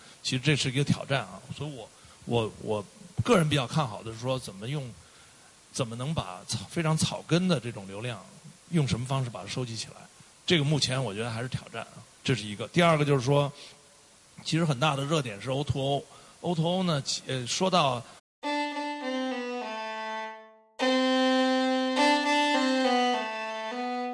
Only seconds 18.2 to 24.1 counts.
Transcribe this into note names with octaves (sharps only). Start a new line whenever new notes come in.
D4
D4
C4
B3
A3
C4
D4
D4
C4
B3
A3
B3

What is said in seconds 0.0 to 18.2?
其实这是一个挑战啊。所以我我我个人比较看好的是说，怎么用怎么能把草非常草根的这种流量，用什么方式把它收集起来？这个目前我觉得还是挑战啊。这是一个。第二个就是说，其实很大的热点是 O to O，O to O 呢，呃，说到